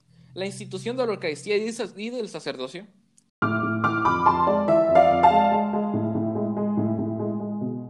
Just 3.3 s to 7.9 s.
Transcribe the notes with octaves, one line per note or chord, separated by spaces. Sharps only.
A2 D6 F6
A2
E3 D6 F6
F2 B5 D6
F2 A5 C6
G#3 D5
E3 E5
F2
D5 F5
F2
F5 A5
G#3
G#3
G#3
A2
A2
G#3
G#3
A2
A2
G#3
G#3
B2